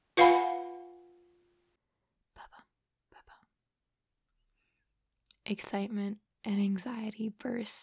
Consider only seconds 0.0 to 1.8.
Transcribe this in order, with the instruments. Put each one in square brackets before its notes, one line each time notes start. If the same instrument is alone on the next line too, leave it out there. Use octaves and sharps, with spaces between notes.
[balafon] F4 B4 F5 F#5 G#5 B5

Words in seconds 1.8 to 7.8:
Bubba, bubba. Excitement and anxiety burst